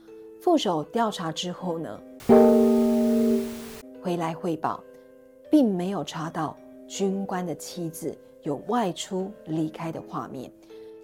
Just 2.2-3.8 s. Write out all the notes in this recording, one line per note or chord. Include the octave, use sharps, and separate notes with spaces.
A#3 G4 A4 D#5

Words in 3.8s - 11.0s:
回来汇报，并没有查到军官的妻子有外出离开的画面，